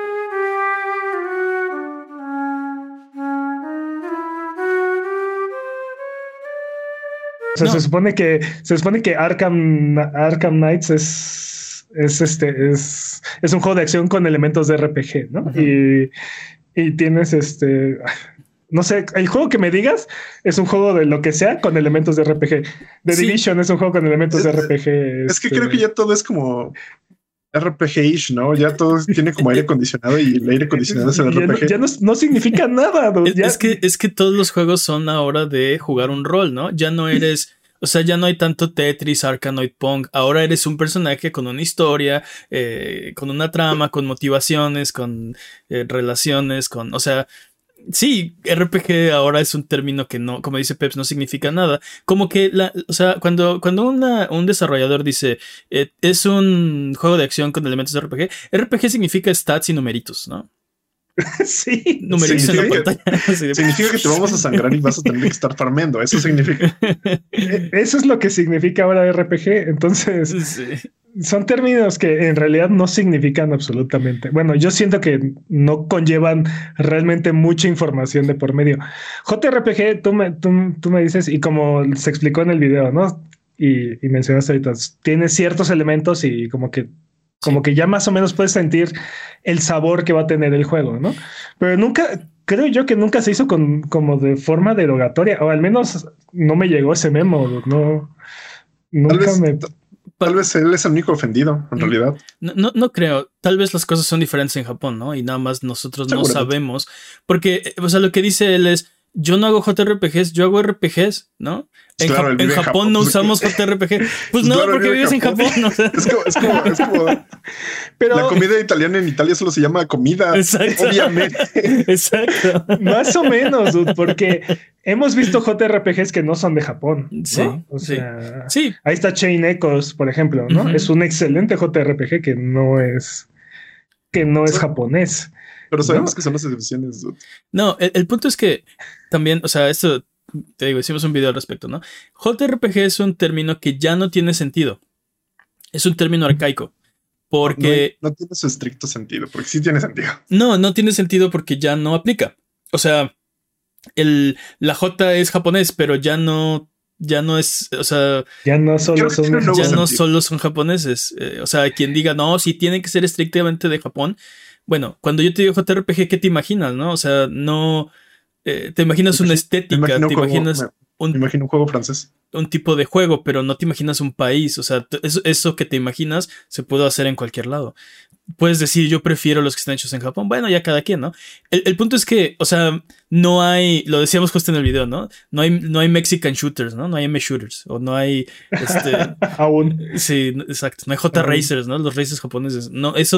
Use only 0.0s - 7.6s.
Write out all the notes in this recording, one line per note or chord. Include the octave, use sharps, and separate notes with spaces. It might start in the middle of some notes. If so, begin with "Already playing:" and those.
Already playing: G#4
G4
F4
F#4
D4
D4
C#4
C#4
D#4
F4
E4
F#4
G4
C5
C#5
C#5
D5
A#4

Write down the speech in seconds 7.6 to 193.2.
sea, se supone que se supone que Arkham, Arkham Knights es, es este, es, es un juego de acción con elementos de RPG, ¿no? Y, y tienes este no sé, el juego que me digas es un juego de lo que sea con elementos de RPG. The Division es un juego con elementos de RPG. Es que creo que este, ya todo es como RPG-ish, ¿no? Ya todo tiene como aire acondicionado y el aire acondicionado es el RPG. Ya, no, significa nada. Es, que, es que todos los juegos son ahora de jugar un rol, ¿no? Ya no eres. O sea, ya no hay tanto Tetris, Arkanoid Pong. Ahora eres un personaje con una historia, eh, con una trama, con motivaciones, con eh, relaciones, con. O sea, sí, RPG ahora es un término que no, como dice Peps, no significa nada. Como que, la, o sea, cuando, cuando un desarrollador dice eh, es un juego de acción con elementos de RPG, RPG significa stats y numeritos, ¿no? Sí, numeritos en la pantalla. significa que te vamos a sangrar y vas a tener que estar farmeando. Eso significa. E, eso es lo que significa ahora RPG. Entonces, sí son términos que en realidad no significan absolutamente. Bueno, yo siento que no conllevan realmente mucha información de por medio. JRPG, tú me, tú, me dices, y como se explicó en el video, ¿no? Y, mencionaste ahorita, tiene ciertos elementos y como que como que ya más o menos puedes sentir el sabor que va a tener el juego, ¿no? Pero nunca, creo yo que nunca se hizo con, como de forma derogatoria, o al menos no me llegó ese memo, no, nunca me... Tal vez él es el único ofendido, en mm. realidad. No, no, creo. Tal vez las cosas son diferentes en Japón, ¿no? Y nada más nosotros no sabemos. Porque, eh, o sea, lo que dice él es, yo no hago JRPGs, yo hago RPGs, ¿no? En, Japón, no usamos JRPG. Pues no, porque vives en Japón. Es como, es como, es como Pero, la comida italiana en Italia solo se llama comida. Exacto. Obviamente. Exacto. Más o menos, porque hemos visto JRPGs que no son de Japón. Sí. O sea, sí. Ahí está Chain Echoes, por ejemplo, ¿no? Es un excelente JRPG que no es que no es japonés. Pero sabemos que son las excepciones. No, el, punto es que también, o sea, esto, te digo, hicimos un video al respecto, ¿no? JRPG es un término que ya no tiene sentido. Es un término arcaico. Porque. No, tiene su estricto sentido, porque sí tiene sentido. No, no tiene sentido porque ya no aplica. O sea, el, la J es japonés, pero ya no ya no es, o sea, ya no solo son, ya no solo son japoneses. Eh, o sea, quien diga, no, si tiene que ser estrictamente de Japón, bueno, cuando yo te digo JRPG, ¿qué te imaginas, no? O sea, no. Eh, te imaginas una estética, te imaginas. Me imagino un juego francés. un tipo de juego, pero no te imaginas un país. O sea, eso, eso que te imaginas se puede hacer en cualquier lado. Puedes decir, yo prefiero los que están hechos en Japón. Bueno, ya cada quien, ¿no? El, el punto es que, o sea, no hay, lo decíamos justo en el video, ¿no? No hay, no hay Mexican shooters, ¿no? No hay M shooters. O no hay, este, Aún. Sí, exacto. No hay J. Racers, ¿no? Los racers japoneses. No, eso